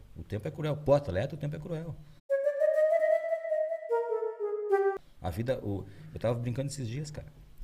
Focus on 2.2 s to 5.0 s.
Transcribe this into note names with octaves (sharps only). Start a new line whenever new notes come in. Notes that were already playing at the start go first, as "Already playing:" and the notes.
C#5
D5
D#5
D#5
E5
D#5
E5
E5
D#5
E5
A#4
A4
G#4
G4